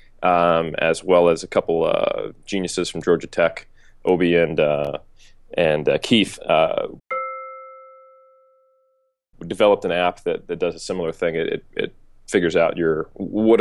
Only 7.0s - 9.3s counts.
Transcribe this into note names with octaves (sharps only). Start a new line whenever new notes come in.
C5 E6 C7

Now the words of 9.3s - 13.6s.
developed an app that, that does a similar thing. It, it, it figures out your what